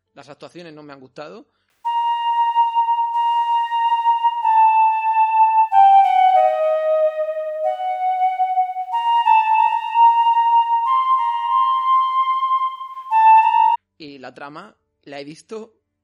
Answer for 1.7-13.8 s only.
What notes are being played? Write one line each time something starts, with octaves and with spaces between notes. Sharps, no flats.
A#5
A#5
A5
G5
F#5
D#5
F#5
A#5
A5
A#5
C6
A#5
C6
A5
A#5